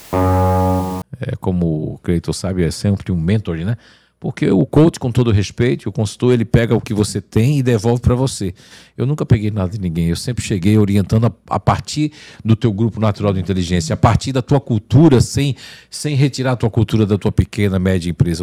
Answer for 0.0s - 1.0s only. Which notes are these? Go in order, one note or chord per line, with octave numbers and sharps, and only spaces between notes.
F#2